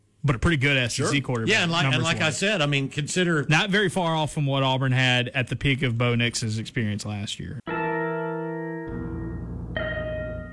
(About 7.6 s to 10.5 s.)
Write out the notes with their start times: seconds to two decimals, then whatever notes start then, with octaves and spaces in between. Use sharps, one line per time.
7.67 E3 E4 A#4 A5
8.87 F1 A#1 E2
9.77 D#5 F6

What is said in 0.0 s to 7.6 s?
but a pretty good SEC Sure. quarterback. Yeah, and like, and like I said, I mean, consider not very far off from what Auburn had at the peak of Bo Nix's experience last year.